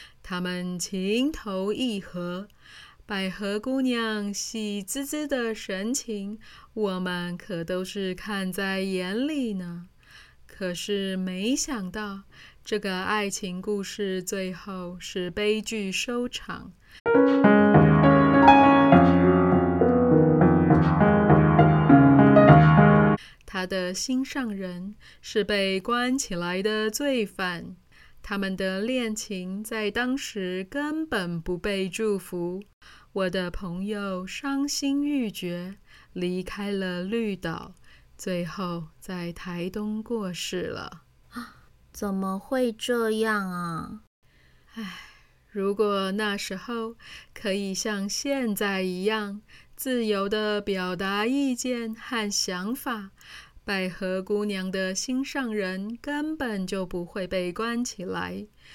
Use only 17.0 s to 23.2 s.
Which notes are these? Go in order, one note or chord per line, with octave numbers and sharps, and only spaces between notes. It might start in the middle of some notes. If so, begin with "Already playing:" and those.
A#4
C#4 B4
G#3
D#2
C#4 C#5
C#4
A#5
G#5
C#4
F2 F5
F#3
F2
B3
D#3
F2
D#2
G#3
D#2
D#2 F5
C#3
G#3
D#5
D#2 F5
G#3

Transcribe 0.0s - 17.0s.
他们情投意合，百合姑娘喜滋滋的神情，我们可都是看在眼里呢。可是没想到，这个爱情故事最后是悲剧收场。